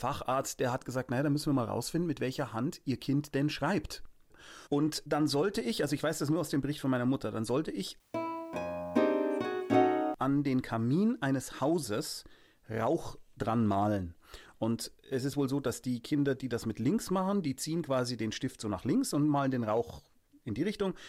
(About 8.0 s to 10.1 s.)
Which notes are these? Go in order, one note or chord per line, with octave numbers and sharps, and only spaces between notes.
E4
F2 G#5
C4 D4 D#4 G4 G#4
F#4 G#4
C#4 D#4 F#4 A4 D#5 F#5